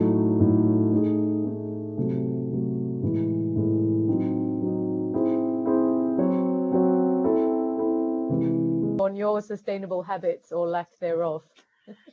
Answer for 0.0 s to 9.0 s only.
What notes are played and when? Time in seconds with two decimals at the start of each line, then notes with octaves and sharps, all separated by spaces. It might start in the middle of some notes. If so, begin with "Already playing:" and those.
Already playing: A2 F#3 A3 D#4 A4
0.39 A2 F#3 A3 D#4 A4
0.91 A3 D#4 G#4
1.44 A3 D#4 G#4
1.97 C3 F#3 A3
2.50 C3 F#3 A3
3.02 A2 E3 G#3
3.56 A2 E3 G#3
4.08 F#3 C4 D#4
4.61 F#3 C4 D#4
5.14 C4 E4 G#4 C5
5.66 C4 E4 G#4 C5
6.18 F#3 C4 F#4 C#5
6.72 F#3 C4 F#4 C#5
7.24 C4 E4 A4
7.77 C4 E4 A4
8.29 C3 E3 G#3
8.82 E3 G#3